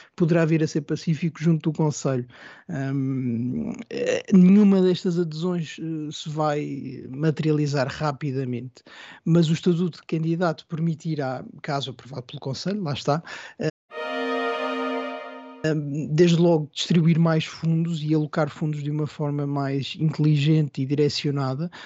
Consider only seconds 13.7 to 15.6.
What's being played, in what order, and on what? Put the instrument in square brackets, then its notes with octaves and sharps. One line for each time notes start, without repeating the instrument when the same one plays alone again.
[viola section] C4 A#4 D5 D#5 F5